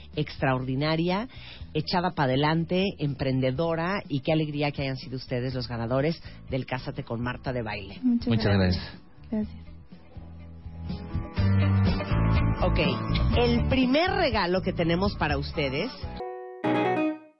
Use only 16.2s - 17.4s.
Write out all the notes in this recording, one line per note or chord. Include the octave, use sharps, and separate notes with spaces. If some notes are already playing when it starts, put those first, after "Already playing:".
Already playing: F#4 B4
B2 F#3 B3 D#4 G#4
D#4 G#4
F#4
D#4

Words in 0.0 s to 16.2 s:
extraordinaria, echada para adelante, emprendedora y qué alegría que hayan sido ustedes los ganadores del Cásate con Marta de baile. Muchas, Muchas gracias. Gracias. Ok, el primer regalo que tenemos para ustedes